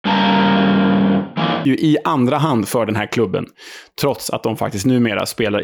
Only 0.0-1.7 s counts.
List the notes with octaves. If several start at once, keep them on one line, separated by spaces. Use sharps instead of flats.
G2 C#3 G3 A#3 A5 A#5
E3 F3 A#3